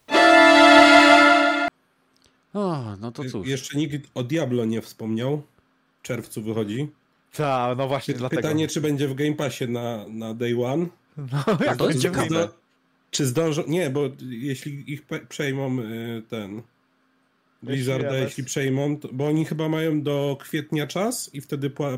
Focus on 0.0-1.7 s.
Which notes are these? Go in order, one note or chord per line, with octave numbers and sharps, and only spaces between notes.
D4 E4 E5 F5 A5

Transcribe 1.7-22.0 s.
O, no to cóż. Jeszcze nikt o Diablo nie wspomniał. W czerwcu wychodzi. Tak, no właśnie Pytanie, dlatego. Pytanie, czy będzie w Game Passie na, na Day One. No, A to jest ciekawe. Czy zdążą? Nie, bo jeśli ich przejmą y, ten Blizzarda, jeśli, jeśli przejmą, to, bo oni chyba mają do kwietnia czas i wtedy po,